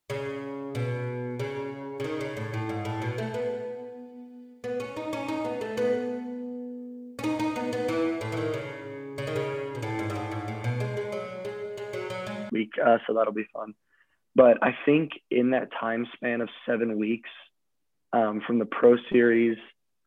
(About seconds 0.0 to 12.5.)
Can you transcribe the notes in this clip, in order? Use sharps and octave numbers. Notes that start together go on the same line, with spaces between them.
C#3
B2
C#3
C#3
D#3
C#3
A2
A2
G#2
A2
B2
A3
B3
B3
C#4
D#4
C#4
D#4
B3
A3
B3
C#4
D#4
D#4
B3
B3
E3
A2
E3
D#3
C#3
C#3
D#3
C#3
B2
A2
G#2
G#2
A2
G#2
A2
B2
G#3
G#3
F#3
G#3
G#3
F#3
F#3
G#3